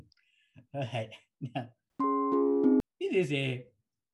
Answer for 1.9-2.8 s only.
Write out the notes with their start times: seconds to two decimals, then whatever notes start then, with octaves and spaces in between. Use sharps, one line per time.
2.00 C#4 G#4 C6
2.32 C#4 F4 G#4
2.63 C4 D#4 G#4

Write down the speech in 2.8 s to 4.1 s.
this is a